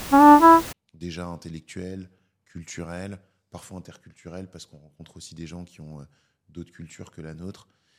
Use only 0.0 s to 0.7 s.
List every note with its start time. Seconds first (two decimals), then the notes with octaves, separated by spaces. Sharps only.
0.12 C#4
0.21 D4
0.41 E4